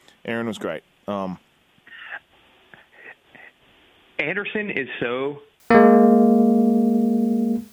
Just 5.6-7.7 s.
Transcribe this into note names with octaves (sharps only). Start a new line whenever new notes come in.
G#3 A#3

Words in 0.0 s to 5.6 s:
Aaron was great. Um, Anderson is so